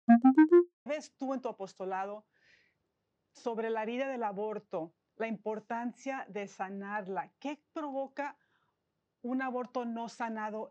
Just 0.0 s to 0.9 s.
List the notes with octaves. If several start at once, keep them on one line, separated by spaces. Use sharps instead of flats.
A#3
C4
D#4
F4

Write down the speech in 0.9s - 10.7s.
ves tú en tu apostolado sobre la herida del aborto, la importancia de sanarla? ¿Qué provoca un aborto no sanado